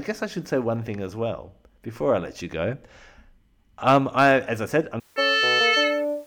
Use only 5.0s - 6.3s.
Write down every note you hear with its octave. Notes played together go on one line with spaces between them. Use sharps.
C#4 A4
B2
A#3
D4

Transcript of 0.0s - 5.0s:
guess I should say one thing as well before I let you go. Um, I, as I said, I'm